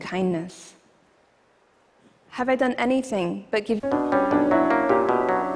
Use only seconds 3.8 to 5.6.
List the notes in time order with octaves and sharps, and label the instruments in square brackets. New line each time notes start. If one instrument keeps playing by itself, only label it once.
[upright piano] C#4
[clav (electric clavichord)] B2 [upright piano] D4
[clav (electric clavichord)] G3 [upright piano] C#4
[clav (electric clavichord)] B1 [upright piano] D4
[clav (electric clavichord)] F#3 [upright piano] E4
[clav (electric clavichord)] A#3
[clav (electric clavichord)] A#2 [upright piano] G4
[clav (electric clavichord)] B2
F#3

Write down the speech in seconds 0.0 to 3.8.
kindness? Have I done anything but give